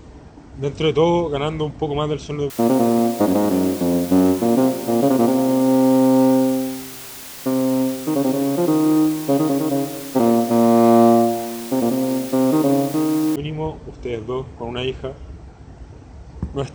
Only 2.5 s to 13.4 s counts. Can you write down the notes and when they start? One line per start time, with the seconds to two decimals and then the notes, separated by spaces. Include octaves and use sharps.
2.59 A#2
2.69 C3
2.79 A#2
3.20 G#2
3.27 F#2
3.35 G#2
3.50 F#2
3.81 F2
4.11 F#2
4.41 A#2
4.57 C3
4.87 A#2
5.02 C#3
5.10 C3
5.19 A#2
5.27 C3
7.46 C3
8.07 D#3
8.15 C#3
8.24 C3
8.33 C#3
8.57 F3
8.68 D#3
9.28 C#3
9.39 D#3
9.49 C#3
9.60 D#3
9.71 C#3
10.15 C3
10.20 A#2
10.50 A#2
11.72 C3
11.82 A#2
11.91 C3
12.32 C3
12.52 D#3
12.63 C#3
12.94 D#3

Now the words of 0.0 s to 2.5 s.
dentro de todo, ganando un poco más del sueldo